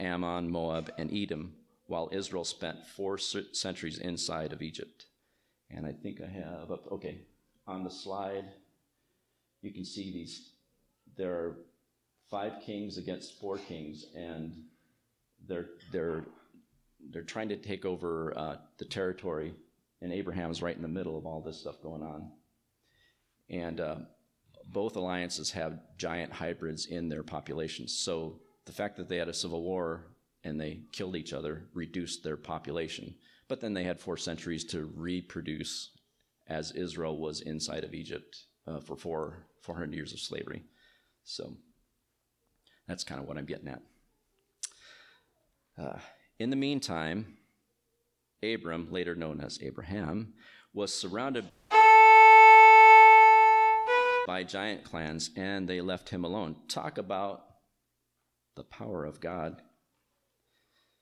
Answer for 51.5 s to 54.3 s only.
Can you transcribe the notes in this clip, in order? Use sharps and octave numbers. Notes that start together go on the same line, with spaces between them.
A4
B4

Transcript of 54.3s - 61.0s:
by giant clans and they left him alone. Talk about the power of God.